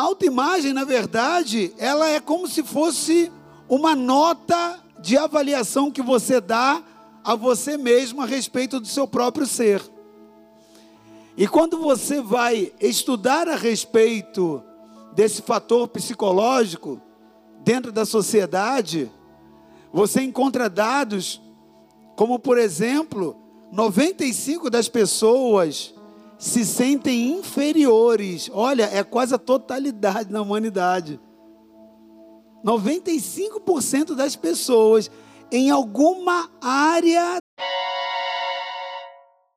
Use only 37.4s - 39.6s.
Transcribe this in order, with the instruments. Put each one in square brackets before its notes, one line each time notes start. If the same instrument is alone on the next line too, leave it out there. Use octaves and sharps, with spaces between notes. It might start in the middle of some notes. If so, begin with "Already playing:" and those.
[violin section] C#5 F5 F#5 A#5 B5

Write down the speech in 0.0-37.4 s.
autoimagem, na verdade, ela é como se fosse uma nota de avaliação que você dá a você mesmo a respeito do seu próprio ser. E quando você vai estudar a respeito desse fator psicológico dentro da sociedade, você encontra dados como, por exemplo, 95 das pessoas se sentem inferiores. Olha, é quase a totalidade na humanidade. 95% das pessoas em alguma área